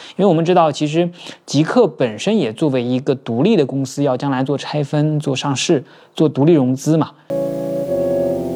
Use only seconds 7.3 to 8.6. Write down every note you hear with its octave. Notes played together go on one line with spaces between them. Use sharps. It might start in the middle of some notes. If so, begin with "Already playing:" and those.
Already playing: C#3 E3 G3 C#5
E2 C3 F3 C#5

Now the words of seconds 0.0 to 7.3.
因为我们知道，其实极客本身也作为一个独立的公司，要将来做拆分、做上市、做独立融资嘛。